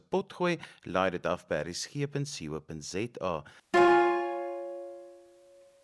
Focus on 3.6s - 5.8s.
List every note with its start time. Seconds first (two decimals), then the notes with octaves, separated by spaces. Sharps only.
3.74 F4 C#5 G#5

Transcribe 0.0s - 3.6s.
'n potgooi, laai dit af by resgep.co.za.